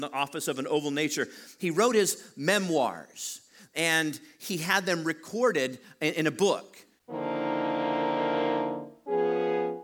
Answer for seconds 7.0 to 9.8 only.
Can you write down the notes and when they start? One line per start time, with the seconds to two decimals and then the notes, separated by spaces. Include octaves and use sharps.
7.10 D3 D#3 F3 A#3 D#4 E4
9.07 F3 B3 C#4 G#4